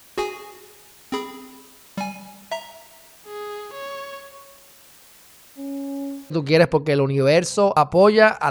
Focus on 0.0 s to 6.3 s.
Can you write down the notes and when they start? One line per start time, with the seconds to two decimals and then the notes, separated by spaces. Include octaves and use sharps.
0.18 F#4 G#4 G#5
1.12 C4 G#4 B5
1.97 G3 G#5
2.52 E5 A#5
3.26 G#4
3.74 C#5
5.57 C#4